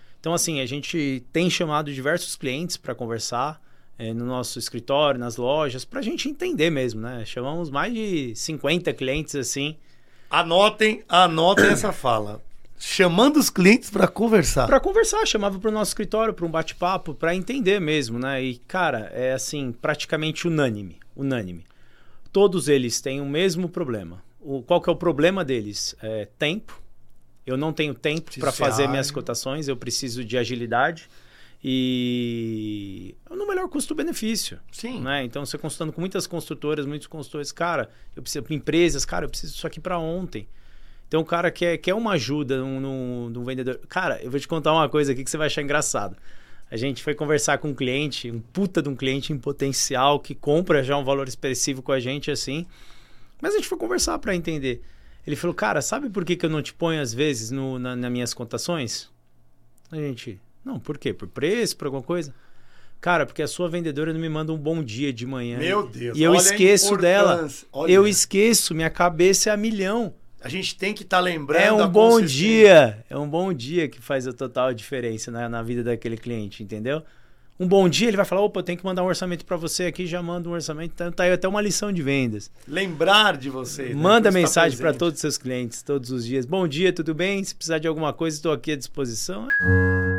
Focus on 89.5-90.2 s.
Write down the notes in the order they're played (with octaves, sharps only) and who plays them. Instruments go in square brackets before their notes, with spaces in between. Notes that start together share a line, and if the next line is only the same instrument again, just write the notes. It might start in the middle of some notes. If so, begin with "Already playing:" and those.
Already playing: [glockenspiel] G#6
[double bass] F#2